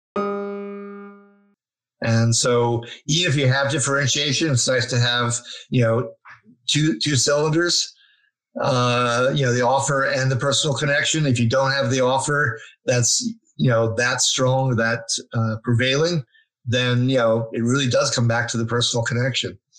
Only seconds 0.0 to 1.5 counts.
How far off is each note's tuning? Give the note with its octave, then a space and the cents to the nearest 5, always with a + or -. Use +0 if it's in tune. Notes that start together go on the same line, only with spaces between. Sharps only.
G3 +45 D#6 +0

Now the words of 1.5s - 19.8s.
And so, even if you have differentiation, it's nice to have you know two two cylinders uh, you know, the offer and the personal connection. If you don't have the offer that's, you know, that strong, that uh, prevailing, then, you know, it really does come back to the personal connection.